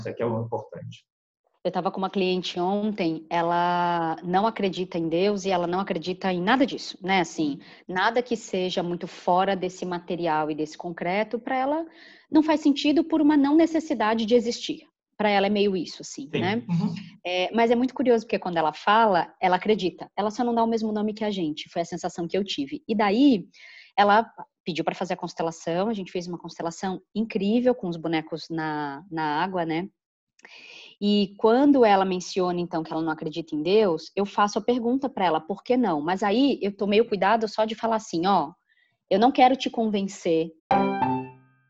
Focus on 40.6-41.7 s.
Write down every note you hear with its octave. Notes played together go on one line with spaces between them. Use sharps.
G3 C4 G5
C3 A5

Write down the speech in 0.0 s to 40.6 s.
Isso aqui é o importante. Eu estava com uma cliente ontem, ela não acredita em Deus e ela não acredita em nada disso, né? Assim, nada que seja muito fora desse material e desse concreto, para ela não faz sentido por uma não necessidade de existir. Para ela é meio isso, assim, Sim. né? Uhum. É, mas é muito curioso porque quando ela fala, ela acredita. Ela só não dá o mesmo nome que a gente. Foi a sensação que eu tive. E daí, ela pediu para fazer a constelação. A gente fez uma constelação incrível com os bonecos na, na água, né? E quando ela menciona, então, que ela não acredita em Deus, eu faço a pergunta para ela, por que não? Mas aí eu tomei o cuidado só de falar assim, ó, eu não quero te convencer